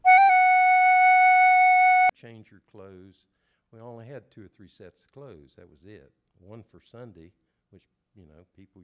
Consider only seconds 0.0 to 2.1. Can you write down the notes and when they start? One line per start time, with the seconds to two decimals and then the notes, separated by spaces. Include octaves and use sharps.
0.05 F#5
0.18 G5
0.29 F#5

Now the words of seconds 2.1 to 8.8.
change your clothes. We only had two or three sets of clothes. That was it. One for Sunday, which, you know, people